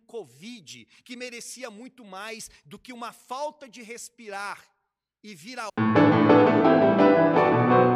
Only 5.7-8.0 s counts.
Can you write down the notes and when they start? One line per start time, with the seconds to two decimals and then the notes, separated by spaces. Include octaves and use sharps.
5.78 A2
5.95 E3 A3 D4 A4
6.12 A2
6.29 E3 B3 D4 A4
6.46 A3
6.64 C4 E4 G4
6.82 G3
6.99 D4 G4 B4 E5
7.16 E3
7.34 B3 F#4 A4 D5
7.52 B2
7.68 F#3 B3 F#4 C5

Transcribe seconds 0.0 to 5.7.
Covid, que merecia muito mais do que uma falta de respirar e vir a